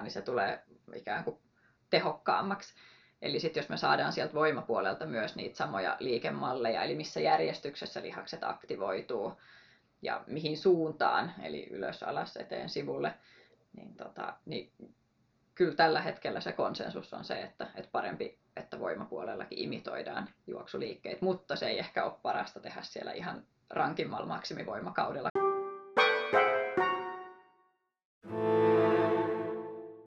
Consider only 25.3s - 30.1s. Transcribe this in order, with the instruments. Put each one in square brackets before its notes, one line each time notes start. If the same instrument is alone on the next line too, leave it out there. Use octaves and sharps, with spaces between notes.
[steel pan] G4
A4 B4 D5 G5 C#6 D#6
G#4 C5 E5 F#5 G5
F#4 A#5
[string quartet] A2 E3 F3 A3